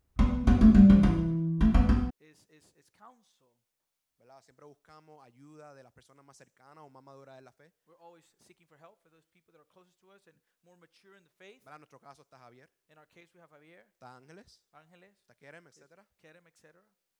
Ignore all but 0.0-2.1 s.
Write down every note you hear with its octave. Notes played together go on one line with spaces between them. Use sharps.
B3
B3
A3
G3
F3
E3
A3
B3
B3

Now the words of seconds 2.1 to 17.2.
is, is, is counsel. ¿verdad? Siempre buscamos ayuda de las personas más cercanas o más maduras en la fe. We're always seeking for help for those people that are closest to us and more mature in the faith. ¿verdad? En nuestro caso está Javier, In our case, we have Javier, está Ángeles, Ángeles, está Kerem, etc. Kerem, etc.